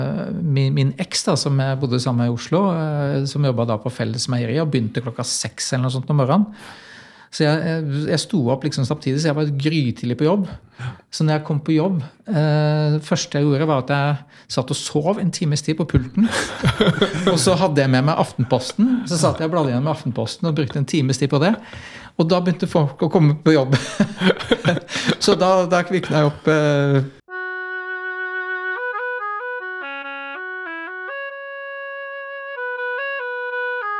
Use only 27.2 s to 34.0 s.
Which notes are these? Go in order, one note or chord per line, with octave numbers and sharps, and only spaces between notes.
F#4
B4
G#4
B4
G#4
B4
F#4
C#4
C#4
F#4
E4
F#4
C#5
C#5
B4
B4
C#5
B4
B4
G#4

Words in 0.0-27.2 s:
Min, min eks, da, som jeg bodde sammen med i Oslo, uh, som jobba på Felles Meieri, og begynte klokka seks eller noe sånt om morgenen. Så jeg, jeg, jeg sto opp liksom samtidig, så jeg var grytidlig på jobb. Så når jeg kom på jobb Det første jeg gjorde, var at jeg satt og sov en times tid på pulten. og så hadde jeg med meg Aftenposten. Så satt jeg og bladde gjennom Aftenposten og brukte en times tid på det. Og da begynte folk å komme på jobb. så da, da kvikna jeg opp eh,